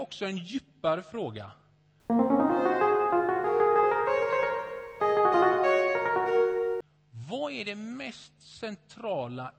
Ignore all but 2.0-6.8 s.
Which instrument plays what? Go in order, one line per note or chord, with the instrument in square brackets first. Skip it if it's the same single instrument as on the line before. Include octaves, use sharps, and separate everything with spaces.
[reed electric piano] A#3
C4
C#4
D#4
[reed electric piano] F4 [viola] C5
[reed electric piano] F#4
G#4
F4
F#4
[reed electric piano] G#4 [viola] A#4
[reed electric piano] G#4
[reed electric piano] G#4 [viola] C5
[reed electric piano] A#4
[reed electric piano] C5 [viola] C#5
[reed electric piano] A#4
C5
A#4
[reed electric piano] G#4 [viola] D#5
[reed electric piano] G#4
F#4
[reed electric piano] F4 [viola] D#5
[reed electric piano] F#4
[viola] C#5
[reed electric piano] A#4
A#4
F#4
[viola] A#4